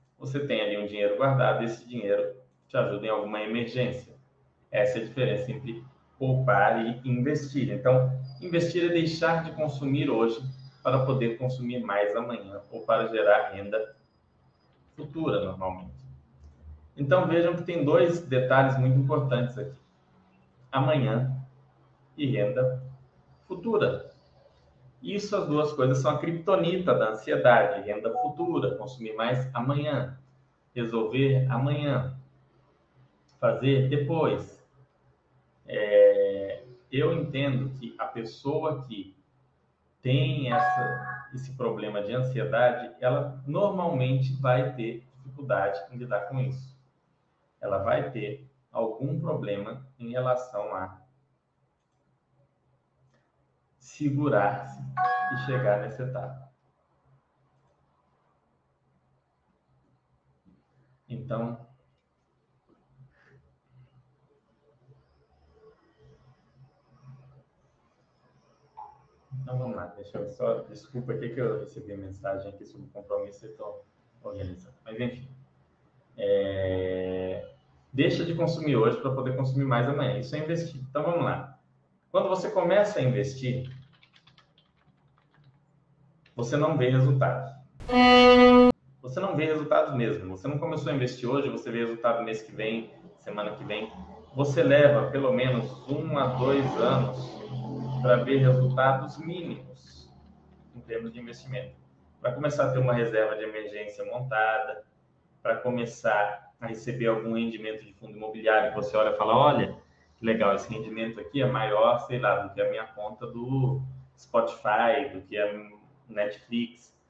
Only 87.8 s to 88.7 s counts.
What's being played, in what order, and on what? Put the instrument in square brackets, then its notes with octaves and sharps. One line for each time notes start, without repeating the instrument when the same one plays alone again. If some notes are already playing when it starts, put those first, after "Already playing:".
[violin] B3